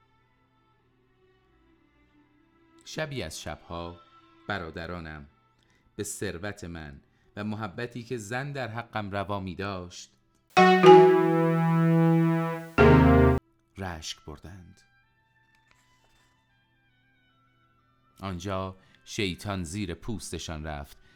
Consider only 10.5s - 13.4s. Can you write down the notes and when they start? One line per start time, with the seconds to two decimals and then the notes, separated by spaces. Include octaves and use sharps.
10.57 F#3 F#4 F#5
10.83 E3 F#4 G#5
12.78 D#2 C3 A#3 G#4